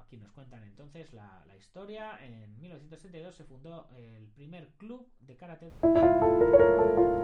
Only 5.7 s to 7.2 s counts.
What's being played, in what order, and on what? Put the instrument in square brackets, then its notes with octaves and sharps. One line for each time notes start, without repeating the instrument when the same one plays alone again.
[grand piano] E4
E4
F4
A4
A#4
C#5
A#4
A4
F4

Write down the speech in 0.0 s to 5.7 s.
aquí nos cuentan entonces la, historia. En 1932 se fundó el primer club de karate